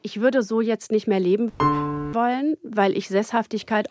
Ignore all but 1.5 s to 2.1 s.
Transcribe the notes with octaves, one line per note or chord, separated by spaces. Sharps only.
D3 C6